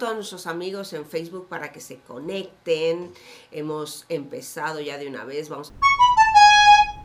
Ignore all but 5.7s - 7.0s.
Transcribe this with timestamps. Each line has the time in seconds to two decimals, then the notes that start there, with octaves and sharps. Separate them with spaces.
5.82 C#6
5.99 B5
6.17 A5
6.34 G#5